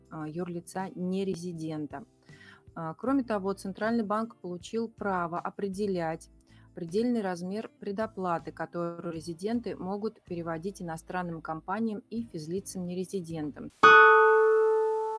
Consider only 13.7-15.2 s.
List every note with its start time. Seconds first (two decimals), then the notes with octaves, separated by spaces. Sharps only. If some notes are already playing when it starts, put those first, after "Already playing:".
13.83 A4 C#6 D#6 F#6